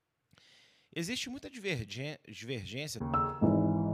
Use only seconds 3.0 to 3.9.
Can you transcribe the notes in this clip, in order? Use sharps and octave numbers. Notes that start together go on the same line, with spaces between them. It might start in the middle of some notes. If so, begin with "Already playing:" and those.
Already playing: D#2 C#3
E6
G#1 G#2 E3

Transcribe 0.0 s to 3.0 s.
Existe muita divergência